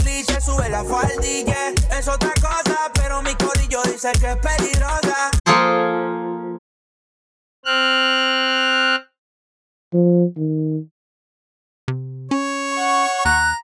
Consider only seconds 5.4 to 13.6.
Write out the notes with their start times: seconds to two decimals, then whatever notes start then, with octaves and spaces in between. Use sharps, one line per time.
5.46 F3 A#3 F4 G#4 A4 C5
7.65 C4 F6 F#6
9.93 F3
10.37 D#3
11.88 C3
12.31 C#4 C#5
12.73 F#5 C#6
13.25 D#2 A#5 F#6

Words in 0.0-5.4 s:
se sube la faldilla. Es otra cosa, pero mi corillo dice que es peligrosa.